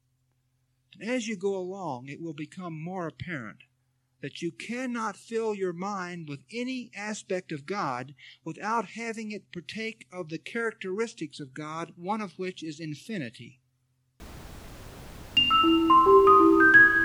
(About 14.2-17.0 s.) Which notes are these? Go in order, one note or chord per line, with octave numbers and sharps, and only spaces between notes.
F7
E6
E4
C6
G4
D#6
E4
G6
G#6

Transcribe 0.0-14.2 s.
As you go along, it will become more apparent that you cannot fill your mind with any aspect of God without having it partake of the characteristics of God, one of which is infinity